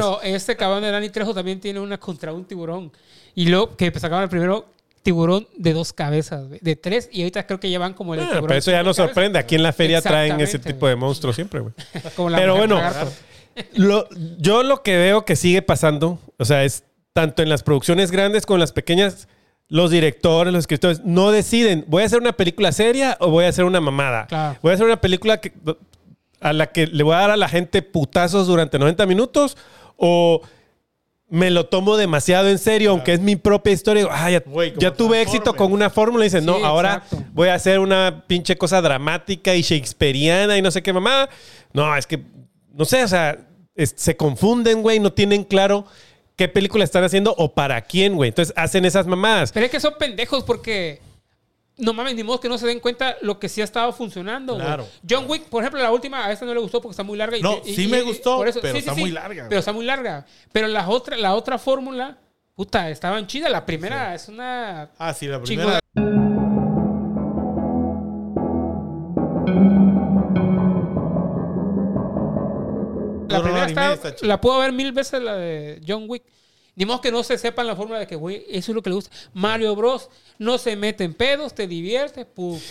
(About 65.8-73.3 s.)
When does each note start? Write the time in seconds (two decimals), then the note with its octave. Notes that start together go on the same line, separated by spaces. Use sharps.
65.96 C#2 C#3 G#3
66.16 C#2 C#3
66.37 C#2 C#3
66.57 D#2 D#3
66.76 E2 E3
67.16 D2 D3
67.37 E2 E3
67.57 E2 E3
68.36 E2 E3
68.74 D3
68.85 D#3
68.95 E3
69.06 F3
69.16 D#2 D#3 F#3
69.36 E2 E3
69.47 F#3
69.56 F2 F3 G3
69.75 E2 E3
69.87 D3
69.96 D#2 D#3 F#3
70.07 G3
70.16 D2 D3 F#3
70.35 G#1 G#2 F#3
70.57 F#1 F#2
70.76 F2 E3
70.96 F#1 F#2
71.15 F#1 F#2 F3
71.36 F2
71.56 E2 G3
71.76 F2
71.95 F#1 F#2 G#3
72.16 G#1 G#2
72.36 F#1 F#2
72.55 F2
72.68 E2
72.75 F2
72.96 E2